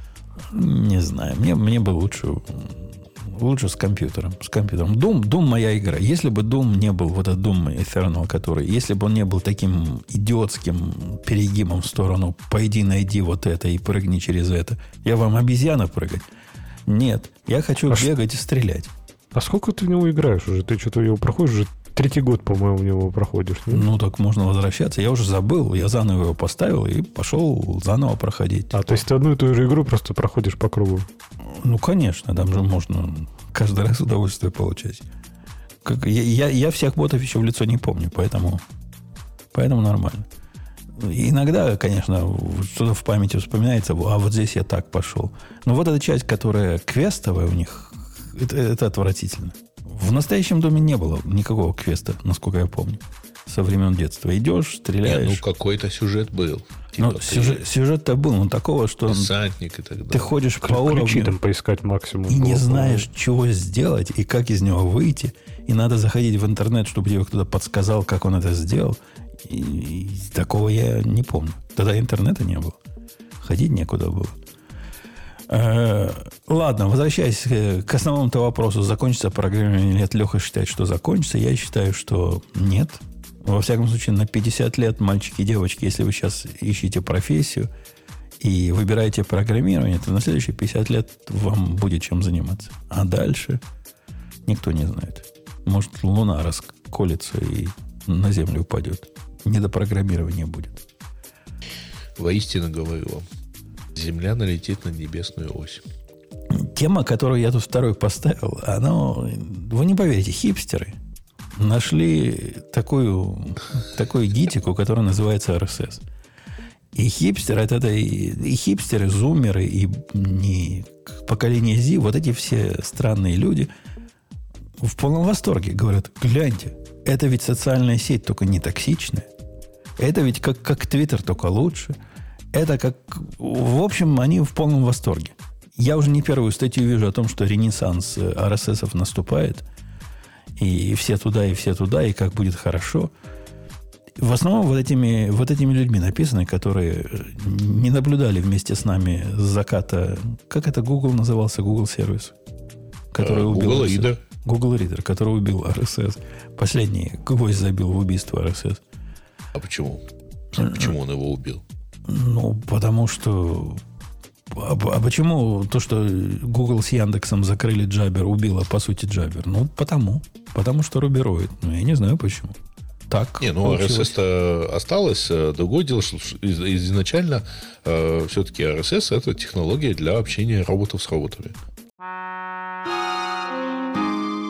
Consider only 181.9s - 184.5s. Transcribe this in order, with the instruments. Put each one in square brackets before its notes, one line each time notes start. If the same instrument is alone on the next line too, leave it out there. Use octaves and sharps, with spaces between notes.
[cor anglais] F#3
[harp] F4 G#5 [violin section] F#5 D#6 F6
[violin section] C4
[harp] G#3 D#4 G#4 [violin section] C6 D6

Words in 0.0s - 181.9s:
Не знаю, мне, мне бы лучше, лучше с компьютером. С компьютером. Doom, Doom моя игра. Если бы Doom не был, вот этот Doom Eternal, который, если бы он не был таким идиотским перегибом в сторону, пойди найди вот это и прыгни через это. Я вам обезьяна прыгать. Нет, я хочу а бегать ш... и стрелять. А сколько ты в него играешь уже? Ты что-то его проходишь уже третий год, по-моему, в него проходишь. Нет? Ну, так можно возвращаться. Я уже забыл, я заново его поставил и пошел заново проходить. А, то есть ты одну и ту же игру просто проходишь по кругу? Ну, конечно, там же можно каждый раз удовольствие получать. Как, я, я, я всех ботов еще в лицо не помню, поэтому, поэтому нормально. Иногда, конечно, что-то в памяти вспоминается, а вот здесь я так пошел. Но вот эта часть, которая квестовая у них, это, это отвратительно. В настоящем доме не было никакого квеста, насколько я помню, со времен детства. Идешь, стреляешь. Нет, ну, какой-то сюжет был. Ну, типа, сюжет, сюжет-то был, но такого, что... Десантник и так далее. Ты ходишь по уровню... там поискать максимум. И не знаешь, чего сделать, и как из него выйти. И надо заходить в интернет, чтобы тебе кто-то подсказал, как он это сделал. И, и такого я не помню. Тогда интернета не было. Ходить некуда было. Э, ладно, возвращаясь к основному-то вопросу, закончится программа или нет, Леха считает, что закончится. Я считаю, что нет. Во всяком случае, на 50 лет, мальчики и девочки, если вы сейчас ищете профессию и выбираете программирование, то на следующие 50 лет вам будет чем заниматься. А дальше никто не знает. Может, Луна расколется и на Землю упадет. Не до программирования будет. Воистину говорю вам. Земля налетит на небесную ось. Тема, которую я тут второй поставил, она, вы не поверите, хипстеры нашли такую, такую гитику, которая называется RSS. И хипстеры, это, это и, и хипстеры, зумеры, и не поколение Z, вот эти все странные люди в полном восторге говорят, гляньте, это ведь социальная сеть, только не токсичная. Это ведь как, как Твиттер, только лучше– это как... В общем, они в полном восторге. Я уже не первую статью вижу о том, что ренессанс RSS наступает. И все туда, и все туда, и как будет хорошо. В основном вот этими, вот этими людьми написаны, которые не наблюдали вместе с нами с заката... Как это Google назывался? Google сервис? Который uh, убил... Google Reader. Google Reader, который убил RSS. Последний гвоздь забил в убийство RSS. А почему? Почему он его убил? Ну, потому что... А, а почему то, что Google с Яндексом закрыли Джабер, убило, по сути, Джабер? Ну, потому. Потому что рубероид. Ну, я не знаю почему. Так. Не, ну RSS-то осталось. Другое дело, что изначально э, все-таки RSS это технология для общения роботов с роботами.